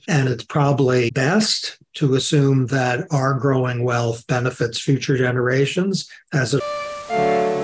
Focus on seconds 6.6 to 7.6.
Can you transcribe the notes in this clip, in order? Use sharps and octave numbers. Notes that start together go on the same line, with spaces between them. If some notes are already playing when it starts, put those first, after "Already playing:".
Already playing: D5
D3 F#3 A3 F5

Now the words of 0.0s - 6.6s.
And it's probably best to assume that our growing wealth benefits future generations, as it